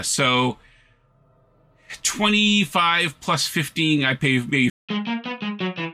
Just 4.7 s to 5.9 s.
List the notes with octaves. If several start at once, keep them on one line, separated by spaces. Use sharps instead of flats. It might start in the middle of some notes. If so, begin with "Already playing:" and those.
G#3
A#3
B3
G#3
F#3
E3